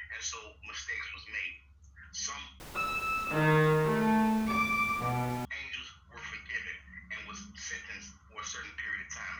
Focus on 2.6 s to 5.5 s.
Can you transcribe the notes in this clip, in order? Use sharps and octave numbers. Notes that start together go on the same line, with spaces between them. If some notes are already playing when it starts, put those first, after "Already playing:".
E6
D#3
A3
D6
B2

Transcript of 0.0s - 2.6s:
and so mistakes was made. Some